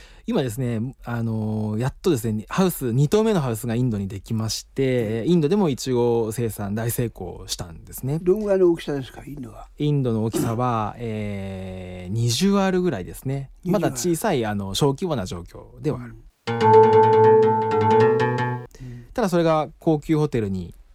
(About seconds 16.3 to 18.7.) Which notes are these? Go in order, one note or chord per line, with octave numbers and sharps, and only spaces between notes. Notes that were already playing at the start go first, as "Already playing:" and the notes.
A#2
A2
A2
A#2
A2
A#2
A2
B2
A2
A2
G#2
A2
A#2
B2
B2
B2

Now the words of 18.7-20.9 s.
うん。うん、ただそれが高級ホテルに